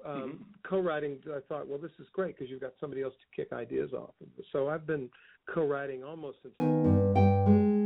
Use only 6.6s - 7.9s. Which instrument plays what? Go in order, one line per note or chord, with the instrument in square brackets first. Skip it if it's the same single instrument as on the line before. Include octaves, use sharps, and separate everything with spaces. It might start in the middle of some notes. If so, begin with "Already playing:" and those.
Already playing: [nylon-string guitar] D#3 B3 G#5
G2
G2 G5
G#3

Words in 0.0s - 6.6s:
um, mm-hmm. co-writing, I thought, well, this is great because you've got somebody else to kick ideas off of. So I've been co-writing almost since